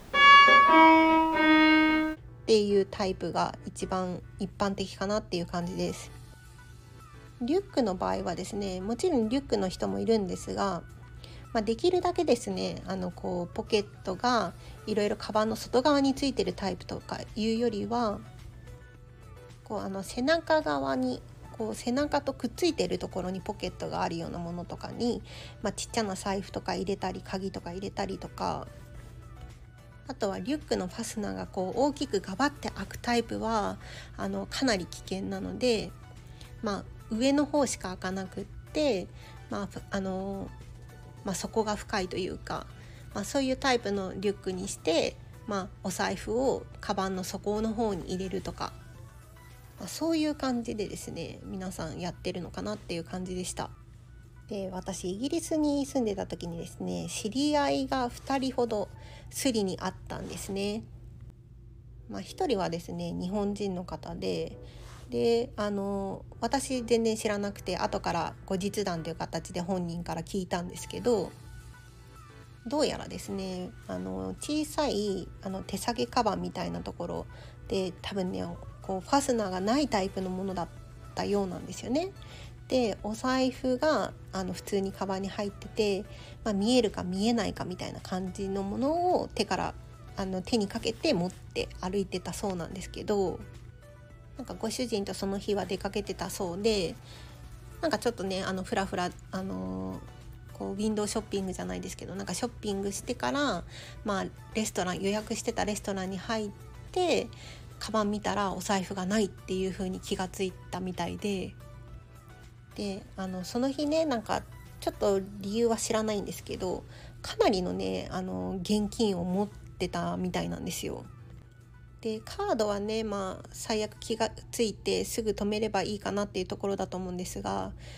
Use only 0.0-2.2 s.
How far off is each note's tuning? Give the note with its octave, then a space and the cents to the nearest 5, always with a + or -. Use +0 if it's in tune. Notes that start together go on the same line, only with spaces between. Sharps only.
C#5 +30
E4 -45
D#4 +5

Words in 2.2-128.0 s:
っていうタイプが一番一般的かなっていう感じです。リュックの場合はですねもちろんリュックの人もいるんですが、まあ、できるだけですねあのこうポケットがいろいろカバンの外側についてるタイプとかいうよりはこうあの背中側にこう背中とくっついてるところにポケットがあるようなものとかに、まあ、ちっちゃな財布とか入れたり鍵とか入れたりとかあとはリュックのファスナーがこう大きくガバって開くタイプはあのかなり危険なのでまあ上の方しか開かなくって、まああのまあ、底が深いというか、まあ、そういうタイプのリュックにして、まあ、お財布をカバンの底の方に入れるとか、まあ、そういう感じでですね皆さんやってるのかなっていう感じでした。で私イギリスに住んでた時にですね知り合いが2人ほど スリにあったんですね。まあ、1人はですね日本人の方で であの私全然知らなくて後から後日談という形で本人から聞いたんですけどどうやらですねあの小さいあの手提げカバンみたいなところで多分ねこうファスナーがないタイプのものだったようなんですよね。でお財布があの普通にカバンに入ってて、まあ、見えるか見えないかみたいな感じのものを手からあの手にかけて持って歩いてたそうなんですけどなんかご主人とその日は出かけてたそうでなんかちょっとねあのふらふらあのこうウィンドウショッピングじゃないですけどなんかショッピングしてからまあレストラン予約してたレストランに入ってカバン見たらお財布がないっていう風に気がついたみたいでであのその日ねなんかちょっと理由は知らないんですけどかなりのねあの現金を持ってたみたいなんですよ。でカードはねまあ最悪気がついてすぐ止めればいいかなっていうところだと思うんですが、